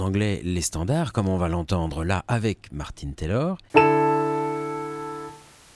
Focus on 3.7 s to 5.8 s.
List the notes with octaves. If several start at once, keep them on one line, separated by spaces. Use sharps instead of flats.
D3 E4 A4 E7